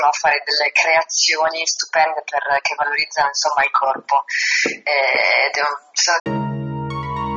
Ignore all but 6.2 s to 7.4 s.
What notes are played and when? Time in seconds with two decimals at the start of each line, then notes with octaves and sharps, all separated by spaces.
6.26 D#2 C#3 G#3 C#4 E4 A#4 A#5
6.90 C#6
7.03 B5
7.16 A#5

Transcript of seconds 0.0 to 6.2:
a fare delle creazioni stupende per- che valorizzano insomma il corpo. Eh, è sono